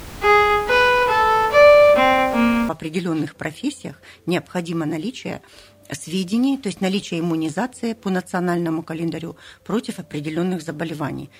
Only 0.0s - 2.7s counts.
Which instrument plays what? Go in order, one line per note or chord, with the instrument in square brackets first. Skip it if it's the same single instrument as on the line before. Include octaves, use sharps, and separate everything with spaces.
[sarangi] G#4
B4
A4
D5
C4
A#3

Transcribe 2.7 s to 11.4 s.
определенных профессиях необходимо наличие сведений, то есть наличие иммунизации по национальному календарю против определенных заболеваний.